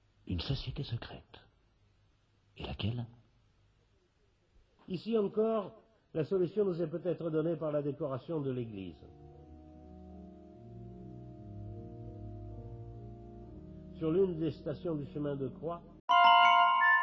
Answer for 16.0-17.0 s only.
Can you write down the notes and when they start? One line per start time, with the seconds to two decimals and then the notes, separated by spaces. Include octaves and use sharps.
16.09 F5 B5 C6
16.24 A#5 F#7
16.43 C#7 F7
16.81 A6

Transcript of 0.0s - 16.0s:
Une société secrète Et laquelle? Ici encore, la solution nous est peut-être donnée par la décoration de l'église. Sur l'une des stations du chemin de croix,